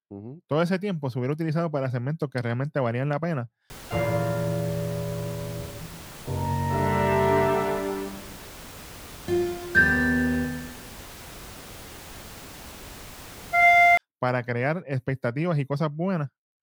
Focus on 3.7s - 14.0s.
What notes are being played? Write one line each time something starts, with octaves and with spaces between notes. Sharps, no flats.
E2 A#2 F5
F#1 A5 A#5
D3 G3 D4 E5
F4
D#2 B3 G6 A6
F5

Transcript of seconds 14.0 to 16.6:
para crear expectativas y cosas buenas